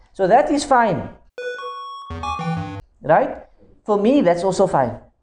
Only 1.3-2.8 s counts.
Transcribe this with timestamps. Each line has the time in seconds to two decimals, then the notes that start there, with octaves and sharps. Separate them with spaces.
1.38 B4
1.58 C#6
2.10 E2
2.23 G#5 C#6 D6
2.39 E3 G5
2.57 G2